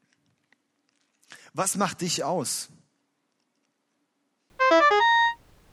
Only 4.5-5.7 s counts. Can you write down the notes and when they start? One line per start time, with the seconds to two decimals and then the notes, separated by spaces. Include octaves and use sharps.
4.60 C5
4.70 E4
4.80 D5
4.90 G#4
5.00 A#5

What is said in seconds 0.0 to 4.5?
Was macht dich aus?